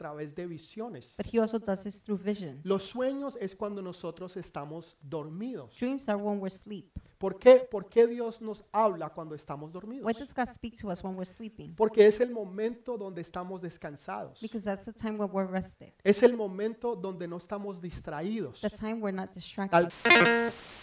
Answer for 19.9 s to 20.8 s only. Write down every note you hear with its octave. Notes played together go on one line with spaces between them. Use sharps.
A#3
F4
A#3
F3
A#3